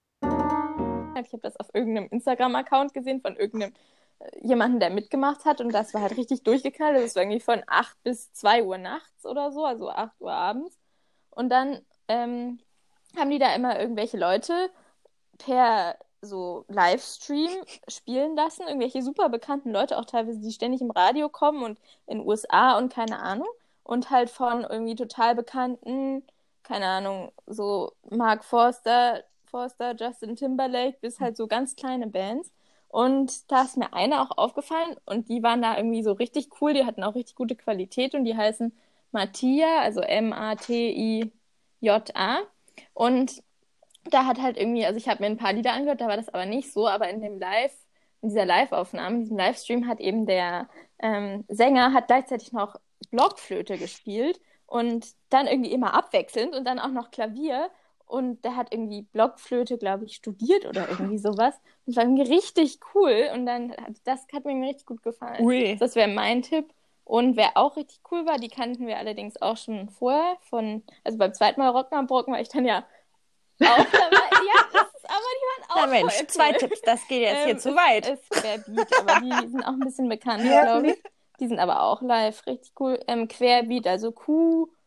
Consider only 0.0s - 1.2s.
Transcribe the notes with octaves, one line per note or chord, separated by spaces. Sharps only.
E2 B2 F#3 A#3 C#4 D4
D#4
D4
D#4
E2 B2 F#3 A#3 C#4